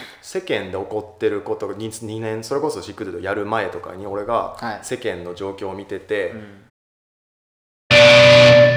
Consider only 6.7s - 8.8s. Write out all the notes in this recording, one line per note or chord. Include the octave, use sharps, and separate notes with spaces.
B2 D4 D5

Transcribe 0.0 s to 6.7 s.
世間で起こってることが 2, 年それこそシックデュードやる前とかに俺がはい。世間の状況を見てて、